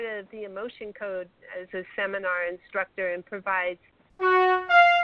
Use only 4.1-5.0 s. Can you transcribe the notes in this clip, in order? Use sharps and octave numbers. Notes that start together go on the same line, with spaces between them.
F#4
F5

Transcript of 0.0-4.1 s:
of the Emotion Code as a seminar instructor and provides